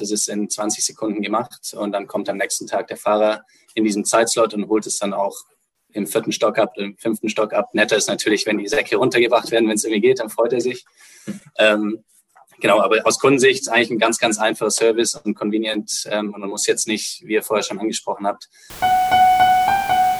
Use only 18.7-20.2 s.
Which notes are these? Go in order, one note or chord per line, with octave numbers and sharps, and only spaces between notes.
F#5
F#5
F#5
G5
F#5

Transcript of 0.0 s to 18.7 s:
Das ist in 20 Sekunden gemacht. Und dann kommt am nächsten Tag der Fahrer in diesem Zeitslot und holt es dann auch im vierten Stock ab, im fünften Stock ab. Netter ist natürlich, wenn die Säcke runtergebracht werden, wenn es irgendwie geht, dann freut er sich. Ähm, genau, aber aus Kundensicht ist eigentlich ein ganz, ganz einfacher Service und convenient. Ähm, und man muss jetzt nicht, wie ihr vorher schon angesprochen habt,